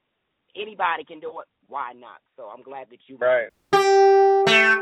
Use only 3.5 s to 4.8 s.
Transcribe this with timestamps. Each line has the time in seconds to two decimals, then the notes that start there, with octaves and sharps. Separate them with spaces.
3.73 G4
4.47 A3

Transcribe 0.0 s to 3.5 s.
anybody can do it, why not? So I'm glad that you, right.